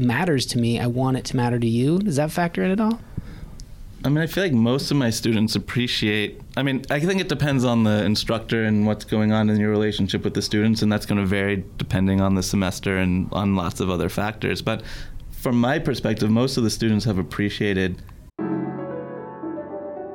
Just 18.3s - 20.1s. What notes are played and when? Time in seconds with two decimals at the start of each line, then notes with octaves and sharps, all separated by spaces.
18.39 C#3 F#3 A3 E4
18.52 E4
18.65 F#4
18.78 C#5
18.91 B4
19.17 A4
19.43 E4
19.56 D4
19.69 G4
19.82 G4
19.96 F#4